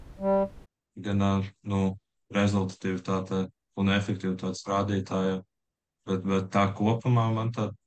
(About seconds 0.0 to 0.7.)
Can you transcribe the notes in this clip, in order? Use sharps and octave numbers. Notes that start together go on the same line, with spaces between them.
G3